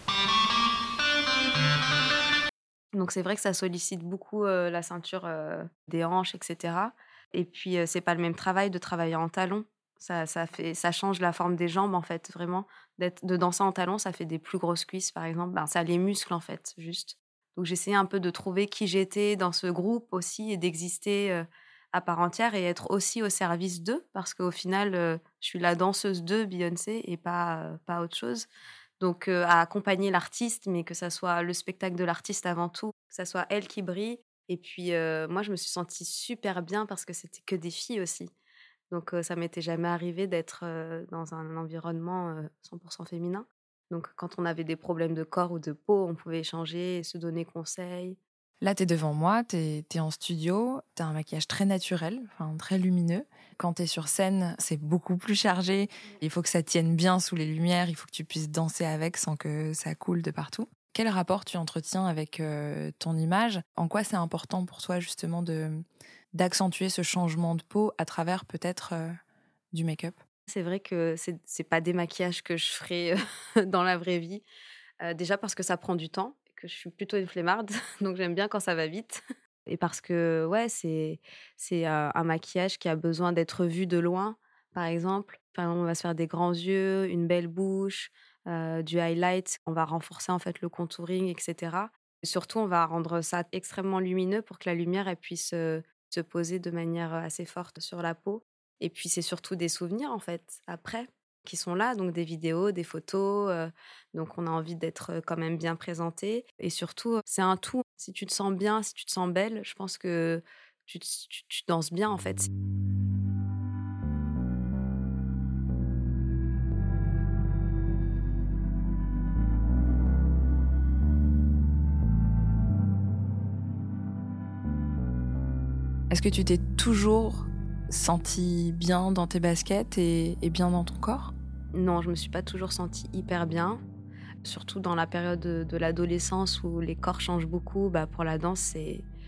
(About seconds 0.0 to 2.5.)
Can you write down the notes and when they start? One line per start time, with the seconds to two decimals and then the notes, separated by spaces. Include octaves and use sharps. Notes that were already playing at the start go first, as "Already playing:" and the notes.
0.09 G3
0.28 A3
0.50 A#3
0.99 D4
1.27 C4
1.55 D3
1.82 C4
1.91 D4
2.00 C4
2.10 D4
2.33 D4